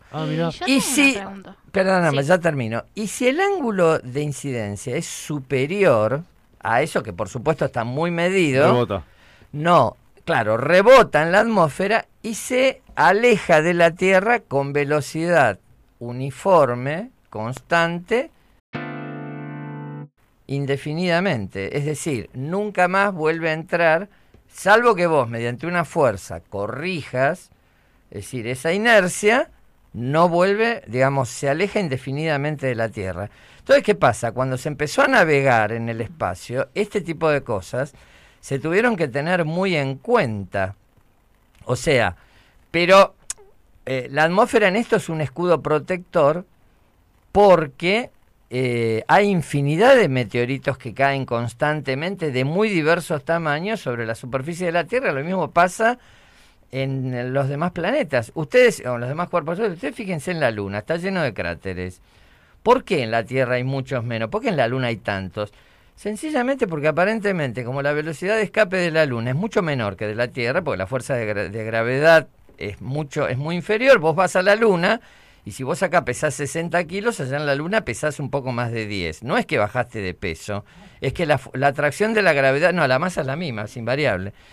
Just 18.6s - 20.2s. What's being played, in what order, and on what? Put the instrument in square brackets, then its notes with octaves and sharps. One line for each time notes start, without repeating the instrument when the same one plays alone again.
[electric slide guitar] D3 A3 B3 C4 D4 F4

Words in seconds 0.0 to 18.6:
Ah, mira. Y si-. Perdóname, Sí. ya termino. Y si el ángulo de incidencia es superior a eso, que por supuesto está muy medido, Rebota. no, claro, rebota en la atmósfera y se aleja de la Tierra con velocidad uniforme, constante,